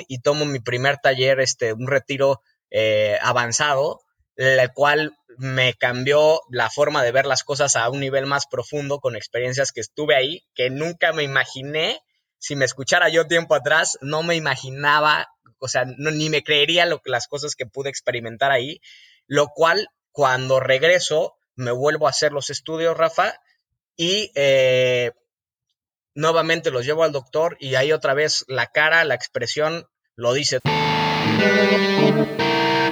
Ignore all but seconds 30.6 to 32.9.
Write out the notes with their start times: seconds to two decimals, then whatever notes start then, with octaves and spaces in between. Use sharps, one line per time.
30.66 D#2 A4
31.24 A2 D#3
31.39 G3 G#3 B4
31.98 D3 A3 D#4
32.39 E4 A#4 G6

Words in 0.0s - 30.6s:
y tomo mi primer taller, este, un retiro eh, avanzado, el cual me cambió la forma de ver las cosas a un nivel más profundo con experiencias que estuve ahí, que nunca me imaginé, si me escuchara yo tiempo atrás, no me imaginaba, o sea, ni me creería lo, las cosas que pude experimentar ahí, lo cual cuando regreso me vuelvo a hacer los estudios, Rafa, y eh, nuevamente los llevo al doctor y ahí otra vez la cara, la expresión lo dice